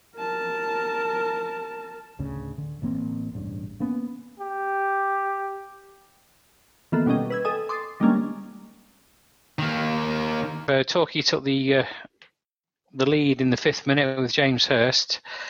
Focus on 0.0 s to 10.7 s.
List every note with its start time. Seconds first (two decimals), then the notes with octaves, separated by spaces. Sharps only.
0.16 A#4 A5
2.19 A1 D2 A2 C#3
2.58 D3
2.82 A1 E3 A#3 C4
3.33 E1 A1 G2
3.80 A#3 B3 C#4
4.39 G4
6.92 D#3 E3 A#3 B3 F4 A4
7.06 B2 G3 C#4 D#5 G5
7.30 B4 E6 G#6
7.45 A4 D#5 G5 G#5 D#6
7.69 C6 D6 D#6 A6 C7
8.00 D#3 G3 G#3 A#3 C#4 D4
9.59 D#3 A#3